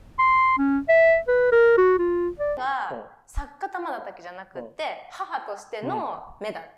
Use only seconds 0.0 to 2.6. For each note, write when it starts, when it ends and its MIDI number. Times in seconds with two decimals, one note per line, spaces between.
0.19 0.56 84
0.58 0.78 61
0.88 1.18 76
1.28 1.47 71
1.52 1.73 70
1.78 1.98 66
1.99 2.29 65
2.39 2.54 74